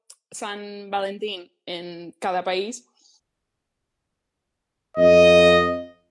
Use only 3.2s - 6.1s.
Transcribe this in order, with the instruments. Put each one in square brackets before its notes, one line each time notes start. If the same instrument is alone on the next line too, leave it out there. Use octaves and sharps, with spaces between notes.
[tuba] F2 [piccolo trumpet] D#5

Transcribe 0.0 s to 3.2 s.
San Valentín en cada país.